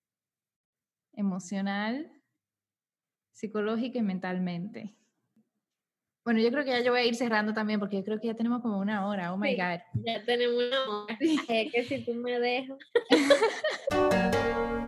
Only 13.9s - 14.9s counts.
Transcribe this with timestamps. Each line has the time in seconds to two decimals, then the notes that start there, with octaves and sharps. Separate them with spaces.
13.91 D4 F#4
14.11 F#3 A#3
14.32 A#3 C#4